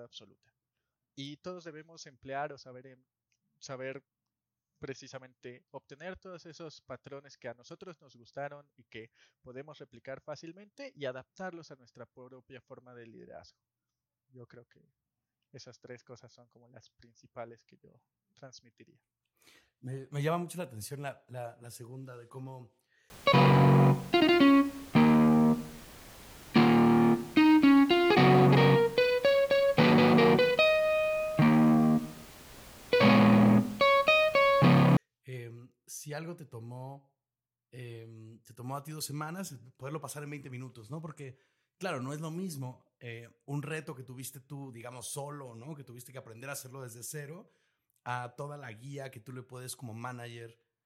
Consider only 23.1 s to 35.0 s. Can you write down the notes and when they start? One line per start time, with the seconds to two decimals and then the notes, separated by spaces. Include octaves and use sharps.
23.27 C#5
23.33 C#3 F#3 A#3 B4
24.14 F4
24.22 D#4
24.29 F4
24.40 C#4
24.95 D#3 A#3
26.56 D#3 A#3 F4
27.37 D#4
27.63 C#4
27.91 F4
28.10 G#4
28.17 C#3 F#3 B3 F#4
28.52 G#4
28.57 A#4
28.98 B4
29.25 C#5
29.51 C#5
29.78 D#3 F#3 A#3 B4
29.98 B4
30.18 A#4
30.39 B4
30.59 D#5
31.39 D#3 A#3
32.93 B4
33.00 A#2 G#3 B3 C#5
33.81 C#5
34.08 D#5
34.35 C#5
34.62 C#3 F3 B3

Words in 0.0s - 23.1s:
absoluta. Y todos debemos emplear o saber, em, saber precisamente obtener todos esos patrones que a nosotros nos gustaron y que podemos replicar fácilmente y adaptarlos a nuestra propia forma de liderazgo. Yo creo que esas tres cosas son como las principales que yo transmitiría. Me, llama mucho la atención la, segunda de cómo